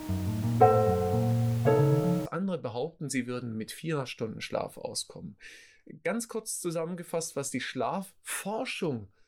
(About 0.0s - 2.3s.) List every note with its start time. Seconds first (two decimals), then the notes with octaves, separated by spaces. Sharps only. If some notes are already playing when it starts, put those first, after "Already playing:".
Already playing: D#4
0.09 F#2
0.26 A2
0.44 A#2
0.60 A2 A4 C5 D#5 F#5
0.87 F#2
1.13 A#2
1.65 C3 D#4 A4 C#5 F5
1.79 C#3
1.92 D#3
2.04 F3